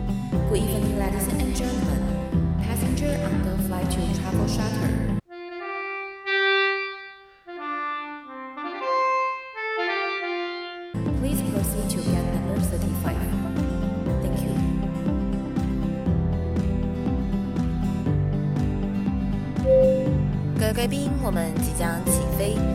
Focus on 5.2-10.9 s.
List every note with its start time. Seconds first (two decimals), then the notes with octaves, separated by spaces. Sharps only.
5.28 F4
5.50 F4
5.61 G4
6.26 G4
7.47 F4
7.58 D4
8.24 C4
8.57 D4
8.64 F4
8.73 G4
8.81 C5
9.55 A4
9.78 F4
9.88 G4
10.21 F4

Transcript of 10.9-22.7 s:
please proceed to gate number thirty-five. Thank you. 各位贵宾，我们即将起飞，